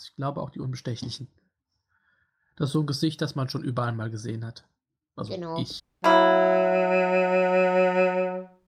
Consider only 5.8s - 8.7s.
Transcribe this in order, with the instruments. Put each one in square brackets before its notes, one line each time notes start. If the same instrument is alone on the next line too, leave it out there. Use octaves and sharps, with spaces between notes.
[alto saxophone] F#3 [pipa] A#3 E4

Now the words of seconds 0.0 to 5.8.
Ich glaube auch die Unbestechlichen. Das ist so ein Gesicht, das man schon überall mal gesehen hat. Also Genau, ich.